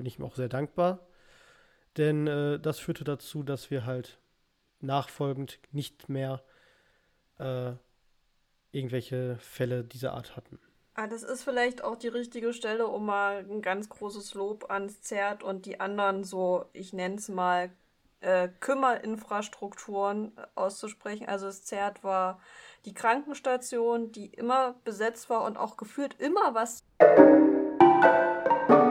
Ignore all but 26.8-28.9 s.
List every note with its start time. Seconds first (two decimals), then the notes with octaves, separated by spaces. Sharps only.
27.00 A4 B4 D5 D#5 F5
27.17 C#4 D#4 G4 C#5
27.80 F4 G5 A5 B5
28.02 C5 E5 A5 F#6
28.46 C5 A#5
28.69 B3 G#4 A4 D5 F#5 D6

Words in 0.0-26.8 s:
ich ihm auch sehr dankbar. Denn äh, das führte dazu, dass wir halt nachfolgend nicht mehr äh, irgendwelche Fälle dieser Art hatten. Ah, das ist vielleicht auch die richtige Stelle, um mal ein ganz großes Lob ans Zert und die anderen so, ich nenne es mal, äh, Kümmerinfrastrukturen auszusprechen. Also das Zert war die Krankenstation, die immer besetzt war und auch gefühlt immer was